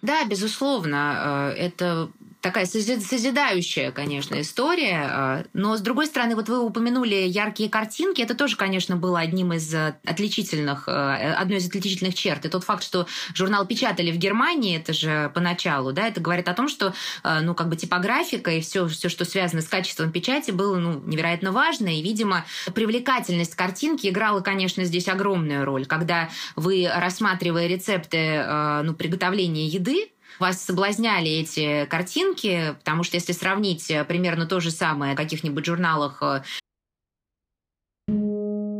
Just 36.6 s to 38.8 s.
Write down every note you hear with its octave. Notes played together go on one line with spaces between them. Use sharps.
G#3